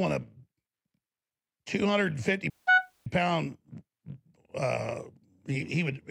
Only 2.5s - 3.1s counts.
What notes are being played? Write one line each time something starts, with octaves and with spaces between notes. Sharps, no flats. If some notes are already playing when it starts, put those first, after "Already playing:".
F#5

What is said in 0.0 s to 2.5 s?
when a 250